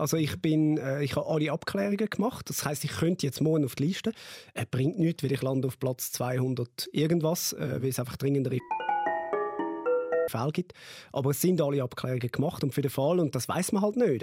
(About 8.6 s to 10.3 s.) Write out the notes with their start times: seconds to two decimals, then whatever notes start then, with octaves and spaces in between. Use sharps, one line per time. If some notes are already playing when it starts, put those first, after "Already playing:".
Already playing: F4
8.71 A5
8.80 C5
8.89 G#5
9.06 F4 E5
9.33 G#4 D5
9.59 E4
9.86 B4
10.12 B4 E5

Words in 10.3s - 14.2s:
Fälle gibt. Aber es sind alle Abklärungen gemacht und für den Fall, und das weiß man halt nicht.